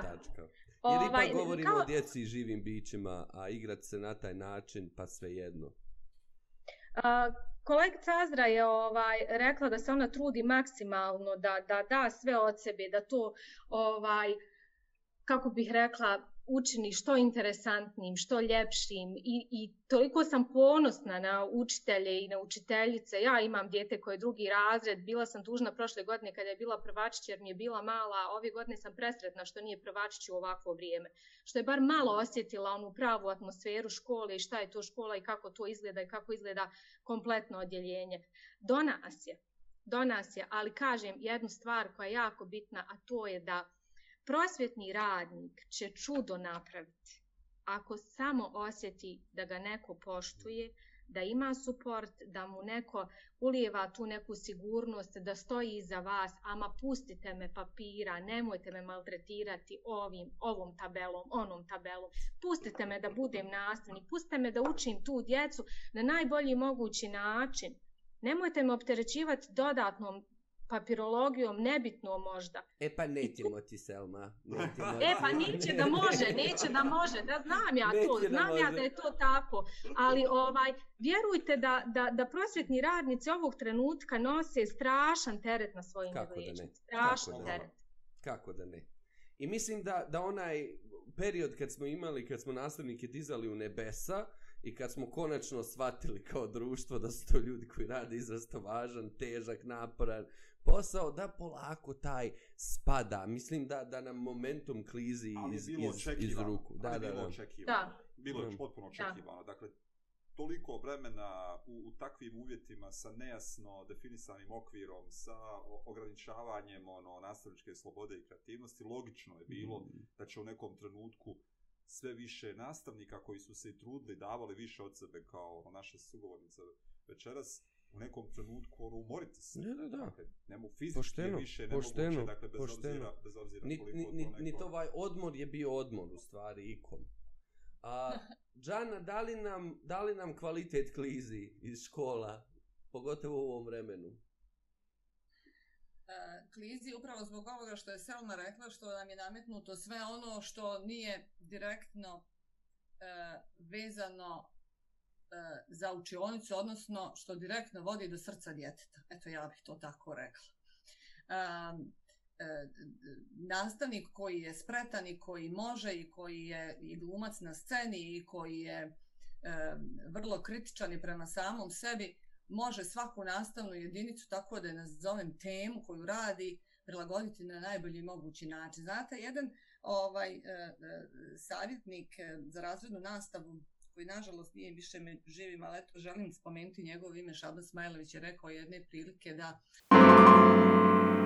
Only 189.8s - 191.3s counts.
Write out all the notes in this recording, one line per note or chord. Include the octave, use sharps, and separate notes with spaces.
G2 F#3 A3 C4 C6
D6
C6
D6
C6